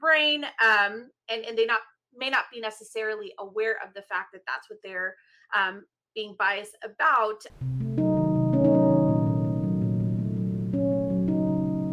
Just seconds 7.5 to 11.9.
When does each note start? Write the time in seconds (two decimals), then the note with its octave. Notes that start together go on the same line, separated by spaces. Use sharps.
7.61 C3
7.80 A3
7.98 F#3 D#4
8.17 D#3
8.36 C3
8.53 A3 C#4
8.65 D#4
8.71 F#3 C#4
8.90 D#3
9.08 A#2
9.26 A#2
9.45 A3
9.64 F#3
9.82 A#2
10.00 A#2
10.18 A3
10.37 F#3
10.55 A#2
10.73 A#2 C#4
10.91 A3
11.10 F#3
11.28 C#3 D#4
11.47 C#3
11.65 A3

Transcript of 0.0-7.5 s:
brain, um, and and they not may not be necessarily aware of the fact that that's what they're um, being biased about.